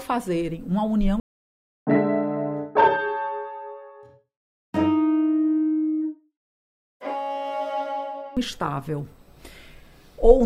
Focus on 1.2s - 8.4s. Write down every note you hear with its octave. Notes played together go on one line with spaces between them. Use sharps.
D3 G#3 E5 B6
G#4 C#5 A5 G6
D#4 E4 D#5
C#4 D#5